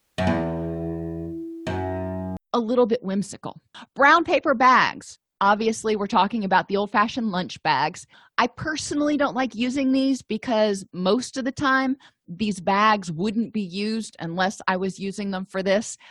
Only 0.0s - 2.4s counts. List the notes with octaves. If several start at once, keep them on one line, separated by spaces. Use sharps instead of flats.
F#2
E2
F#2